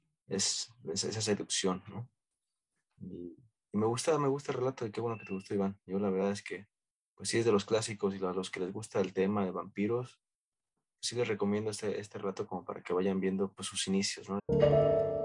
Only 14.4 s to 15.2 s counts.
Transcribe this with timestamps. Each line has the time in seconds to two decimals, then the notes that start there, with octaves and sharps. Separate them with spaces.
14.49 D3 A3 A#4
14.62 D5
14.72 E5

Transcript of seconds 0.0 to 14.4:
es, esa seducción, ¿no? Y, me gusta, me gusta el relato y qué bueno que te gustó, Iván. Yo la verdad es que, pues sí es de los clásicos y a los que les gusta el tema de vampiros, sí les recomiendo este, este relato como para que vayan viendo pues sus inicios, ¿no?